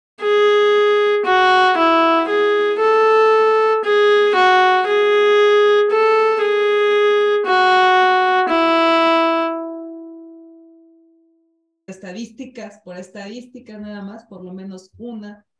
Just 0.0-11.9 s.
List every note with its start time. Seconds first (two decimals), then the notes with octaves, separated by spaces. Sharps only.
0.21 G#4
1.26 F#4
1.77 E4
2.28 G#4
2.80 A4
3.84 G#4
4.35 F#4
4.87 G#4
5.90 A4
6.42 G#4
7.46 F#4
8.49 E4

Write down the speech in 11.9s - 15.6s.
estadísticas, por estadísticas nada más, por lo menos una